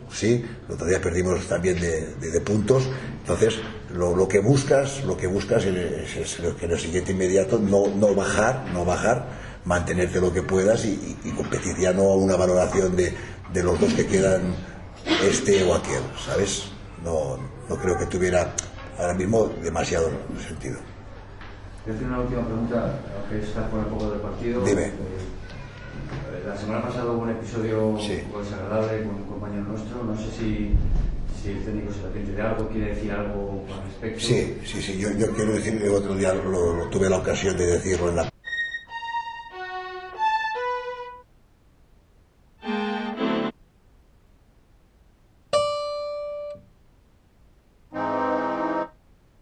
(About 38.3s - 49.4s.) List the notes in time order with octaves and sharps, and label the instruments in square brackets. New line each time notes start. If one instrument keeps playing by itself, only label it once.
[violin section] A#6
A#5
F#4
A5
B4
[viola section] G#3 A#3 G5 A5
D3 F#3 A3 B3 C4 E4
[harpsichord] D5
[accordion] G#2 E3 C4 D#4